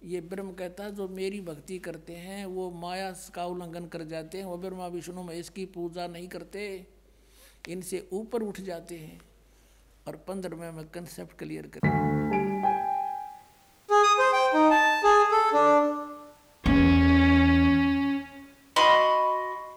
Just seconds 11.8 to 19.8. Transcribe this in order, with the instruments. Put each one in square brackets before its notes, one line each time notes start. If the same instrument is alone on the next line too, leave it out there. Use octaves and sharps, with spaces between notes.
[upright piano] D2 B6
G3 G#5 D7
G5 G#5
[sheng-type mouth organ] G#4
D#6
C5
G5
D#4
A5
G#4
A4
D4
[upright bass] E2 [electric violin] C#4
[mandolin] F#4 D#5 B5 C6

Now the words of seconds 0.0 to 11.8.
ये ब्रह्म कहता है, जो मेरी भक्ति करते हैं, वो माया का उल्लंघन कर जाते हैं, वो ब्रह्मा विष्णु में इसकी पूजा नहीं करते, इनसे ऊपर उठ जाते हैं। और पंद्रहवें में कंसेप्ट क्लियर कर